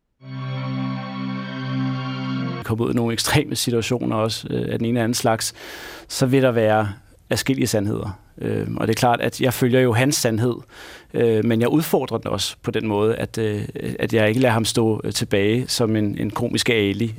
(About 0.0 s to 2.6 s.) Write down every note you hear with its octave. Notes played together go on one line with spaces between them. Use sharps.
C3 G3 C4 C#6
C#6
G6
F6
C3 F3 A#3 C#6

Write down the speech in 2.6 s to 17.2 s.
kommer ud i nogle ekstreme situationer også øh, af den ene eller anden slags, så vil der være afskillige sandheder. Øh, og det er klart, at jeg følger jo hans sandhed, øh, men jeg udfordrer den også på den måde, at, øh, at jeg ikke lader ham stå øh, tilbage som en, en komisk ali